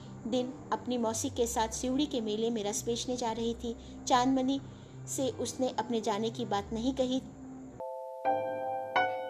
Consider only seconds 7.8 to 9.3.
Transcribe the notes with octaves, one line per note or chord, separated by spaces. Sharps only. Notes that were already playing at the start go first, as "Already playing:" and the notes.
Already playing: C5 E5 A5
C5 E5 G5 A5
C5 E5 F#5 A5